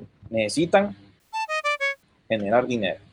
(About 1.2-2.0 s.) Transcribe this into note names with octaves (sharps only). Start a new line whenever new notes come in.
A5
D#5
D5
C#5